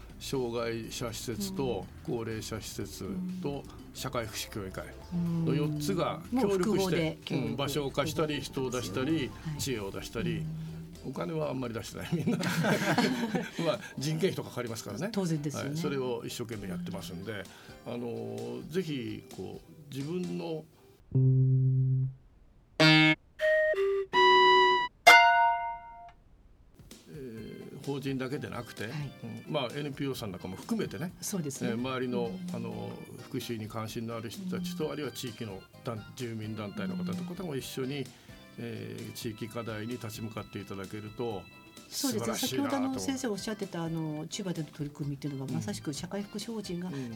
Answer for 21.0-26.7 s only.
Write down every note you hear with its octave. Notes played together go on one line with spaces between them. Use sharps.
G1 C3
D#3
D#5
G4
F#4 B5
F5 A#5 F6 F#6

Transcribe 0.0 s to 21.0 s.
障害者施設と高齢者施設と社会福祉協議会 の4つが協力してうん場所を貸したり人を出したりはい。知恵を出したりお金はあんまり出してないみんな。まあ人件費とかかかりますからね。当然ですよね。はい、それを一生懸命やってますんであのぜひこう自分の、